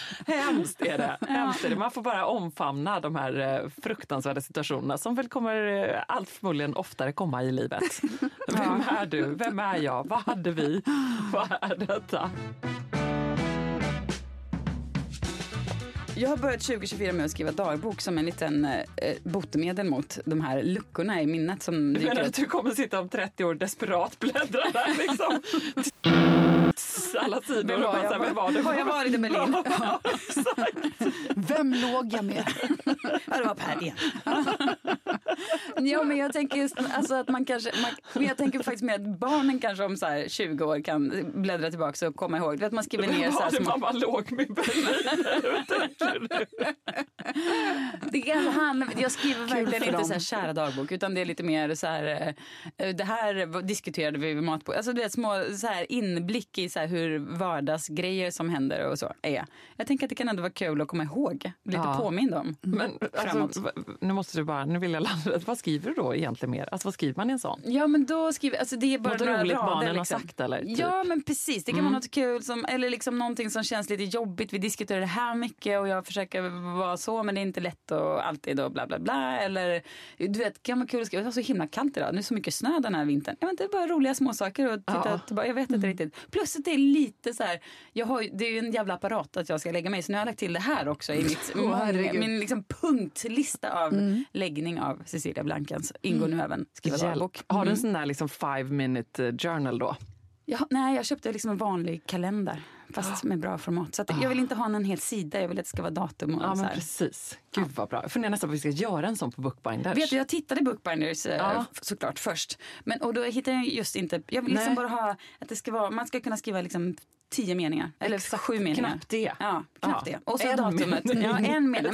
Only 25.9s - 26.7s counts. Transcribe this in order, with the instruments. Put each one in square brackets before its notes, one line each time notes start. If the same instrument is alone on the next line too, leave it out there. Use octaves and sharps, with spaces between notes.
[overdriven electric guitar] F2 E3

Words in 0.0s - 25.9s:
Hemskt är det. Hemskt är det. Man får bara omfamna de här eh, fruktansvärda situationerna som väl kommer eh, allt förmodligen oftare komma i livet. Vem är du? Vem är jag? Vad hade vi? Vad är detta? Jag har börjat 2024 med att skriva dagbok som en liten eh, botemedel mot de här luckorna i minnet som Du menar att du kommer sitta om 30 år desperat bläddra där liksom?